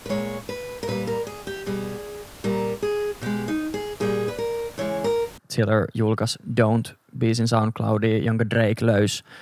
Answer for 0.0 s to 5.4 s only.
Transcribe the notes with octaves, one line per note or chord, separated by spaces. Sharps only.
B4
A#2 G#3 C#5
B4
A#4
A#2 G3 B4
A#4
G#4
G4
B2 G3 G#4
A#2 G3 A#4
G#4
B2 G#3 G4
D#4
G#4
A#2 G3 G#4
B4
A#4
C#3 E3 G#3 C#5
A#4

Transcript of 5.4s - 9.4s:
Tiller julkaisi Don't biisin SoundCloudiin, jonka Drake löysi.